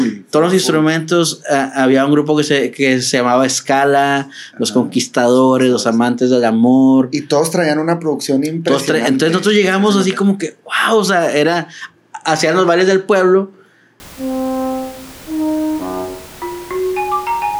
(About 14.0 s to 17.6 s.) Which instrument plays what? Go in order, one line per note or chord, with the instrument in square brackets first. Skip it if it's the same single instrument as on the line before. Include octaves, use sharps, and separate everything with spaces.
[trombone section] C4
D#4
F#2
[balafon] F4
F#4
G#5
D6
A#5
G#5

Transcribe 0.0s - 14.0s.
Todos los instrumentos, ah, había un grupo que se, que se llamaba Escala, Los Conquistadores, Los Amantes del Amor. Y todos traían una producción impresionante. Entonces nosotros llegamos así como que, wow, o sea, era, hacían los bailes del pueblo